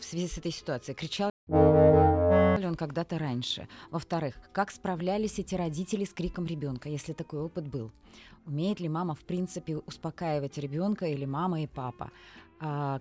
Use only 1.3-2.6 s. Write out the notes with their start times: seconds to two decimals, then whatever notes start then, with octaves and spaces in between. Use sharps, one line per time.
1.50 F2 D#3
1.71 F2
1.90 F2
2.10 F2
2.30 F#3